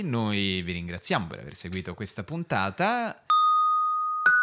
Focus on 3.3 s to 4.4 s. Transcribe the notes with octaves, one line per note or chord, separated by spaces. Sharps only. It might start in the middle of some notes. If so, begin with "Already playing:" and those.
Already playing: D#6
F#6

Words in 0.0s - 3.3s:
Noi vi ringraziamo per aver seguito questa puntata.